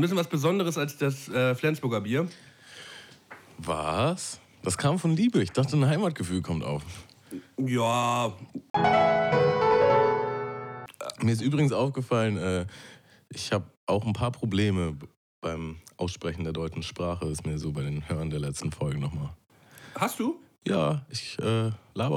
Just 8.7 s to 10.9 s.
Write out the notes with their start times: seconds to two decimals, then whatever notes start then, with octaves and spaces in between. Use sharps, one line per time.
8.74 A2 E3 G#3 G#5
8.84 F#5
8.93 E5
9.32 G#2 D#3 G#3 B4
9.61 A4
9.71 B4
9.81 C#5
9.90 B2 G#3 A4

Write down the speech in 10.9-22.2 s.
Mir ist übrigens aufgefallen, äh, ich habe auch ein paar Probleme beim Aussprechen der deutschen Sprache. Ist mir so bei den Hörern der letzten Folgen nochmal Hast du? Ja, ich äh, laber